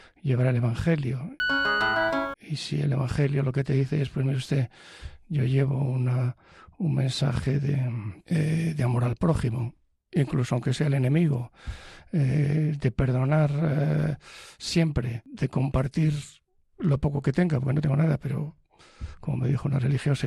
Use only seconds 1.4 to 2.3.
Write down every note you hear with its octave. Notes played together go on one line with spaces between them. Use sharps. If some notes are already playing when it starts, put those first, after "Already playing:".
Already playing: F#6
C#4
G#3
A2
E4
C#4